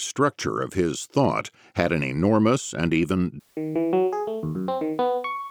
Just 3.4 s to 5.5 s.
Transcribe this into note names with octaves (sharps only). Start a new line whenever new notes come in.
D#3
E3
F#3
G#4
A3
D#2
F#2
C4
D#3
B3
C#6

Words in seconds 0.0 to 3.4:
structure of his thought had an enormous and even